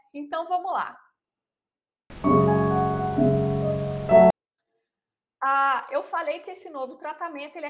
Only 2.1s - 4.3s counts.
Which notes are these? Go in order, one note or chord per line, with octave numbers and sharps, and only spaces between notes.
F#2 C#3 G#3 C#6
G#5
F#5
F#5
F#2 C#3 G#3 E5
D#5
F#3 A3 E5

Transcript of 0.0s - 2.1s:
então, vamos lá.